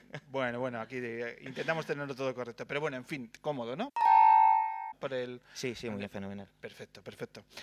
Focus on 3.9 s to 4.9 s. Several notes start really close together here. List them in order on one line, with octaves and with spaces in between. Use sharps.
A#5 A5 G5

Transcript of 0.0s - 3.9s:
Bueno, bueno, aquí de- intentamos tenerlo todo correcto. Pero bueno, en fin, cómodo, ¿no?